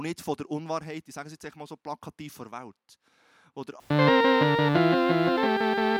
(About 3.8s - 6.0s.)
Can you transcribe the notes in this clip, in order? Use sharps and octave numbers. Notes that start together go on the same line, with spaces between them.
D3
C5
C4 A#4
C4
D3
D3
E3 F4
C4
E3
C4
A4
A3 G4
A3
A3